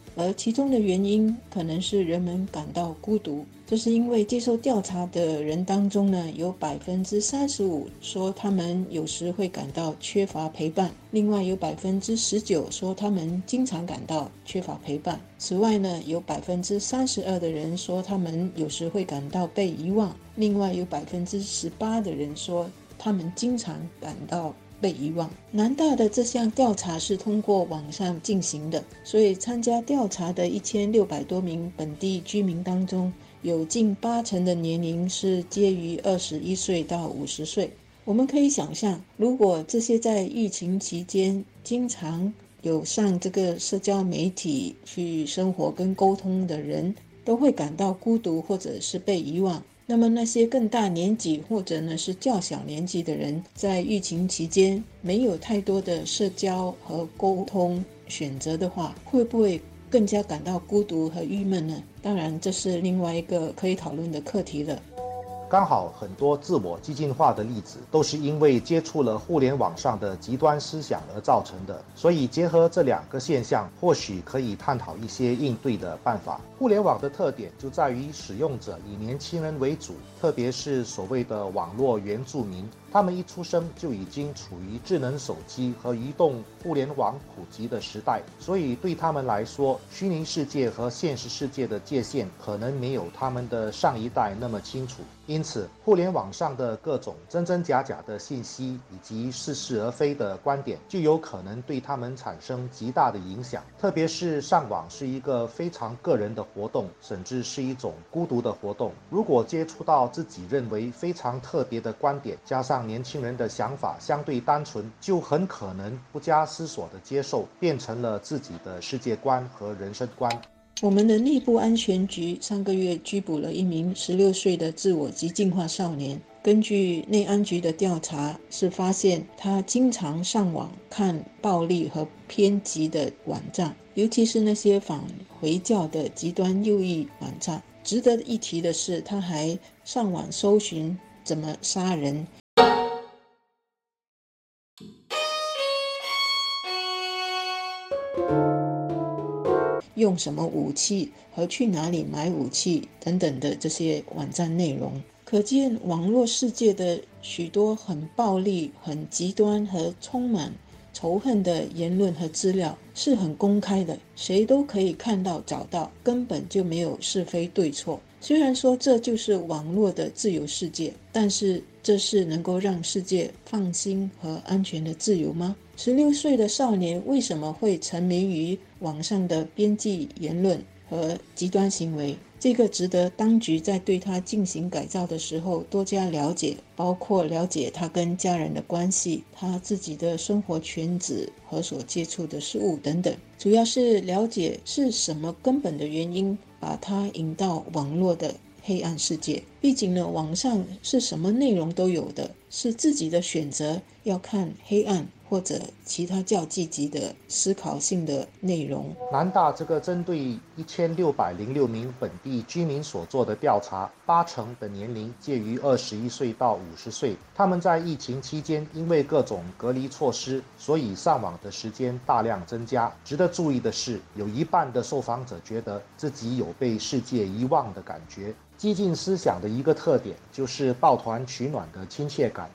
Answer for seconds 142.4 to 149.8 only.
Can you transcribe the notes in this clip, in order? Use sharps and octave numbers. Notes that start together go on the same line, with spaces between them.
G#4 A#4 C#5 F#5 A5 A#5
D#5
C#5
C#6
F#4 C#6
C#5
F4 C5
D3 D#4 A4
E4
G#4
E4 F#4 A4 A#4 C5